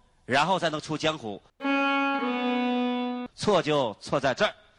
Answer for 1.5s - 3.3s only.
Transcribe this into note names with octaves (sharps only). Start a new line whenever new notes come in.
C#4
B3